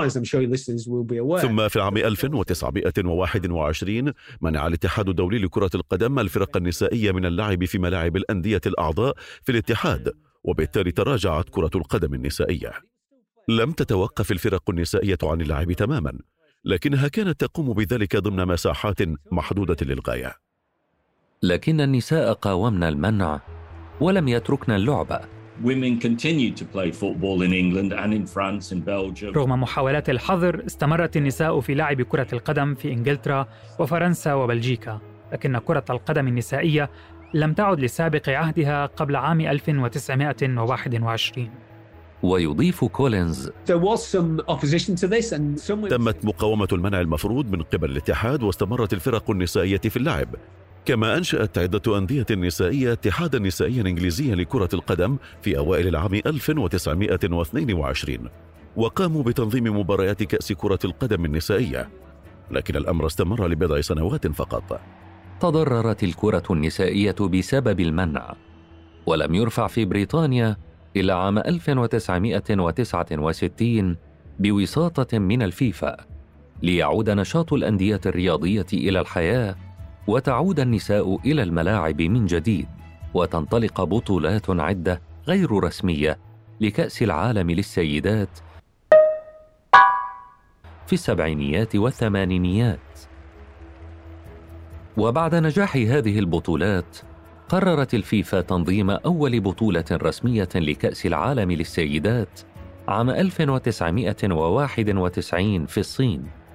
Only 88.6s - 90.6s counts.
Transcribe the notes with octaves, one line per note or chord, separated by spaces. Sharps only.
D#5
G5 B5 C#6 D6 F#6 G#6